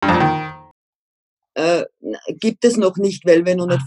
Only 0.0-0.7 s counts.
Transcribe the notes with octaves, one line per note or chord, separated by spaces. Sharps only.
G2
F2
A#2
D#3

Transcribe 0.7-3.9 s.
Äh, gibt es noch nicht, weil wir noch nicht ah.